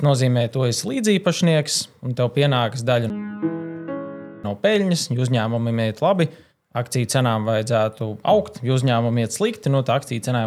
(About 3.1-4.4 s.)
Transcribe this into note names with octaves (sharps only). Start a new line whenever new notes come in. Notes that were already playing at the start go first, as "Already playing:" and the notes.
Already playing: G#3
E3
C#4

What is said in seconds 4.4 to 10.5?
no peļņas, ja uzņēmumam iet labi. Akciju cenām vajadzētu augt, ja uzņēmumam iet slikti, no tā akciju cenai